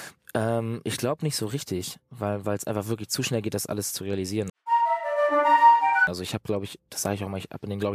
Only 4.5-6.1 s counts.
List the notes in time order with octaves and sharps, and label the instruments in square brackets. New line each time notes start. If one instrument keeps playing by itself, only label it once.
[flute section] A#5
E5
D5
D5
D4
A#5
A#5
G5
F#6